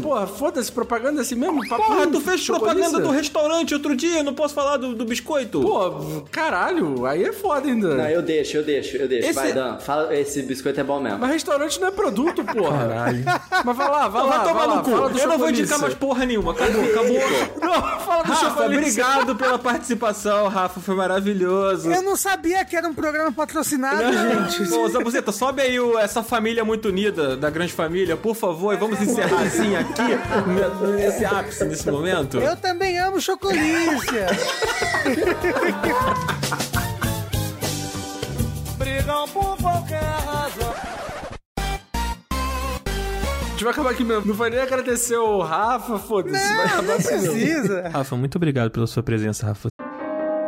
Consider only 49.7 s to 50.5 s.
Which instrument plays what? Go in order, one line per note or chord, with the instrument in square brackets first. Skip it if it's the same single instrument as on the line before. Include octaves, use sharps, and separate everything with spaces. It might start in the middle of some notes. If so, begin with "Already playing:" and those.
[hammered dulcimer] E3 [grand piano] C4 D4
[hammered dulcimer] G#3 C4 [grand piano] C#4 D#4
[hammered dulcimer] E3 [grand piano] C#4 D#4